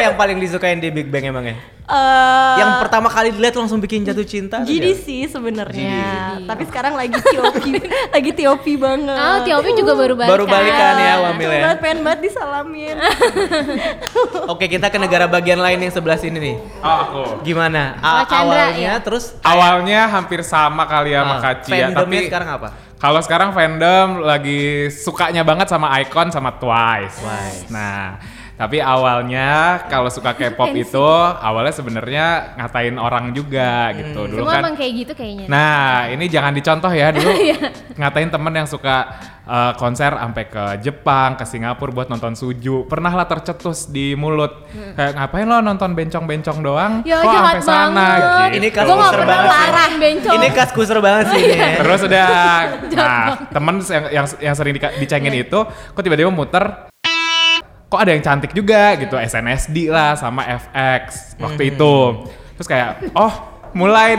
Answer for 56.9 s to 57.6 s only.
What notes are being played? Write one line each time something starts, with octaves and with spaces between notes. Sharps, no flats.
E4